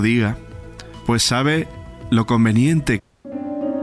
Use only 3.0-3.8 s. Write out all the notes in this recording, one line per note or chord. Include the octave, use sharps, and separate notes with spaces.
C#4
C4 D4
C#4 D#4